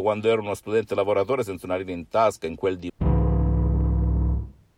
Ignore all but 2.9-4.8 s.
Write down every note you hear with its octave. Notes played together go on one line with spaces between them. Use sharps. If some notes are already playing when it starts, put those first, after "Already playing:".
C2 G#2 C#3 E3